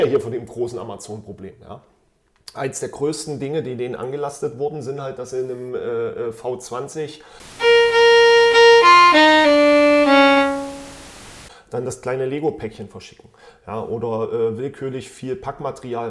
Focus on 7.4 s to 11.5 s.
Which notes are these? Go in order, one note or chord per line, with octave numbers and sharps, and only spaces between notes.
A#4
A#4
A#4
F4
D#4
D4
C#4